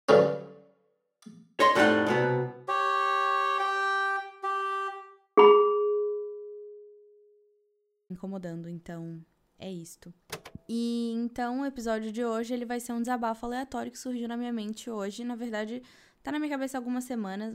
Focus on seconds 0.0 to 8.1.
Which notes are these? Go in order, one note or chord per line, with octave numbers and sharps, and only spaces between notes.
G2 D3 F#3 C#4
C#5 D#5 C6
F2 A2 G3 A3 D#4 F#5
C2 B2 B3
G4 C#5
G4 G5
G4
G#4 B5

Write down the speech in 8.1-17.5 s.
incomodando, então é isto. E então o episódio de hoje ele vai ser um desabafo aleatório que surgiu na minha mente hoje. Na verdade, tá na minha cabeça algumas semanas,